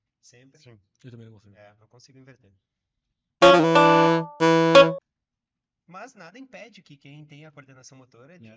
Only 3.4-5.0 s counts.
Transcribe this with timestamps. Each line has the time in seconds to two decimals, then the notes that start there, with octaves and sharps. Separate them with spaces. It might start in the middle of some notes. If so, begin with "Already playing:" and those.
3.42 F3 C#4
3.53 F3
3.59 D#3
3.64 E3
3.75 D4
4.41 E3
4.75 C#4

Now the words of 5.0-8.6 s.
Mas nada impede que quem tem a coordenação motora de É.